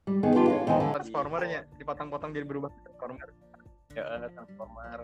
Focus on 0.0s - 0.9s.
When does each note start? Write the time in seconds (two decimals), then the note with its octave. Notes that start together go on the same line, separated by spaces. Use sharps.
0.07 G3
0.23 D#3 B3 G#4
0.35 B3 D4 F4 G4
0.48 C#5 D#5 F5
0.67 D#2 D#3 E3 C4 G#5
0.80 D3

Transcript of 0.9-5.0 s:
Transformernya dipotong-potong jadi berubah transformer. Ya, transformer.